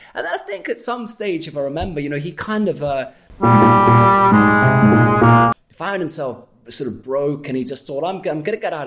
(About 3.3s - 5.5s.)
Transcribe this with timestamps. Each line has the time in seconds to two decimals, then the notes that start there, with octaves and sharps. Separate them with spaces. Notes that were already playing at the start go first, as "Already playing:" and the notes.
3.42 A#2 G3
3.52 G#2
3.62 A#2
3.87 A#2
4.32 G#2 G#3
4.62 C3
4.82 G#2
4.92 A#2
5.21 A#2 A#3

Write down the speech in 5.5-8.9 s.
found himself sort of broke and he just thought I'm, I'm going to get out